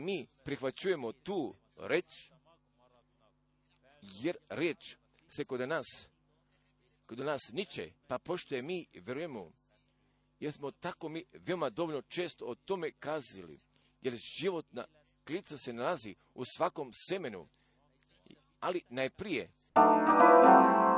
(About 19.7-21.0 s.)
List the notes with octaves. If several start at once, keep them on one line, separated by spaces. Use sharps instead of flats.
F#3 A3 D4 D#4
D#4 G4 D5
F3 E4 B4 C#5
F#3 G3 A3 C4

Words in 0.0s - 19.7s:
mi prihvaćujemo tu reč, jer reč se kod nas kod nas niče, pa pošto je mi vjerujemo, jer smo tako mi veoma dovoljno često o tome kazili, jer životna klica se nalazi u svakom semenu, ali najprije